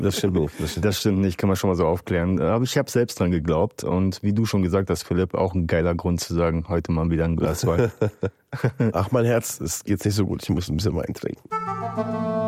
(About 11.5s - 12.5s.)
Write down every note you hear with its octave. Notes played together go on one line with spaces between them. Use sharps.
F3 A4
A2 G4
A2 A#3
A3 A#3
F3 A3
A2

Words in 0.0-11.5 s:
Das stimmt nicht. Das stimmt. Das stimmt nicht, kann man schon mal so aufklären. Aber ich habe selbst dran geglaubt und wie du schon gesagt hast, Philipp, auch ein geiler Grund zu sagen, heute mal wieder ein Glas Wein. Ach, mein Herz, es geht nicht so gut. Ich muss ein bisschen Wein trinken.